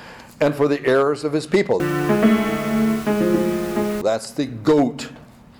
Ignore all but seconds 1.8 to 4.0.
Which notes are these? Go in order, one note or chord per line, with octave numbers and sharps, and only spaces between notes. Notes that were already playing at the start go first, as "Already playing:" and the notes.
Already playing: D3 F3
G#3
A3
G#3
F3
F3
G#3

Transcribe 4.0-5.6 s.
That's the goat.